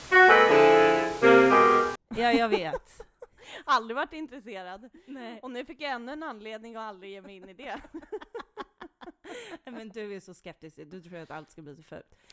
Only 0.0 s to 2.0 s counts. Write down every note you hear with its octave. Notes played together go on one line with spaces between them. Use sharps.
F#4
G#3 A#3 C4 A4 B4
D3 F3 E4 G#4 A4
C3 A#3
B2 G#3 G4 G#4 A#4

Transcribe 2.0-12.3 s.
Ja, jag vet. Aldrig varit intresserad. nej. Och nu fick jag ännu en anledning att aldrig ge mig in i det. Men du är så skeptisk, du tror att allt ska bli så fult.